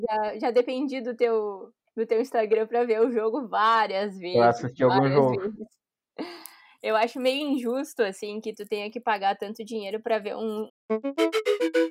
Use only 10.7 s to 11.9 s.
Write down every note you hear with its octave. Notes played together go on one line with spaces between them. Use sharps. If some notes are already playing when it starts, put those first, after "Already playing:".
A3
C#4
E4 A4
A4
G#4 B4
E4 B4
E4 B4